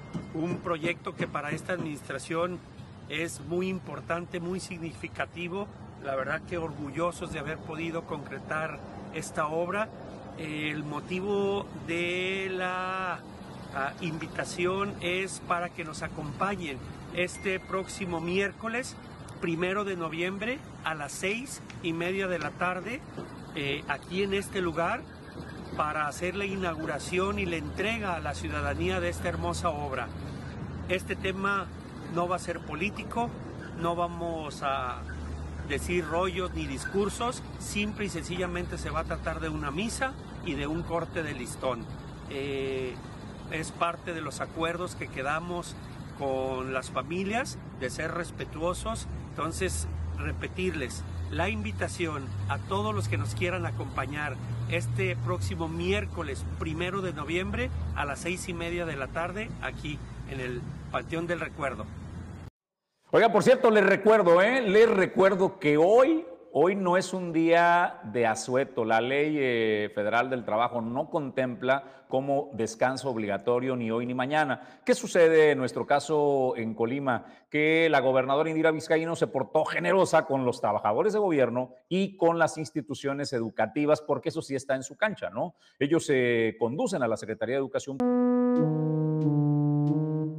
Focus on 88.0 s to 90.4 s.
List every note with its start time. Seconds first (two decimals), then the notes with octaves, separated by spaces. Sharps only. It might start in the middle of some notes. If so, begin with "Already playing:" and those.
Already playing: B3
88.58 D#3
89.23 D3
89.89 D#3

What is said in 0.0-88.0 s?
un proyecto que para esta administración es muy importante, muy significativo. La verdad que orgullosos de haber podido concretar esta obra. El motivo de la invitación es para que nos acompañen este próximo miércoles, primero de noviembre, a las seis y media de la tarde, eh, aquí en este lugar, para hacer la inauguración y la entrega a la ciudadanía de esta hermosa obra. Este tema no va a ser político, no vamos a decir rollos ni discursos, simple y sencillamente se va a tratar de una misa y de un corte de listón. Eh, es parte de los acuerdos que quedamos con las familias de ser respetuosos. Entonces, repetirles la invitación a todos los que nos quieran acompañar este próximo miércoles primero de noviembre a las seis y media de la tarde aquí en el Panteón del Recuerdo. Oiga, por cierto, les recuerdo, ¿eh? les recuerdo que hoy Hoy no es un día de asueto. La ley eh, federal del trabajo no contempla como descanso obligatorio ni hoy ni mañana. ¿Qué sucede en nuestro caso en Colima? Que la gobernadora Indira Vizcaíno se portó generosa con los trabajadores de gobierno y con las instituciones educativas, porque eso sí está en su cancha, ¿no? Ellos se conducen a la Secretaría de Educación